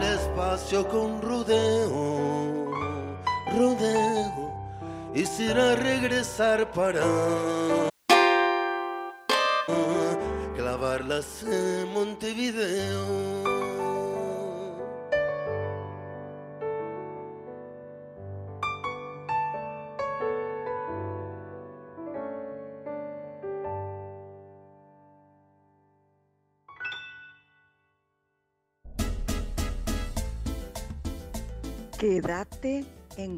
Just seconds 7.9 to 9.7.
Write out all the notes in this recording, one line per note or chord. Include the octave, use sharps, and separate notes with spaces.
F4 G4 C5 A#5
C5 D5 D#5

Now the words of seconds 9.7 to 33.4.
clavarlas en Montevideo. Quédate en